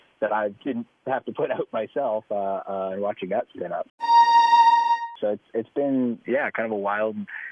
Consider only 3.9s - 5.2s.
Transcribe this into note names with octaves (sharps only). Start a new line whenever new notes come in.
A#5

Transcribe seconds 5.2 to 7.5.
So it's, it's been, yeah, kind of a wild,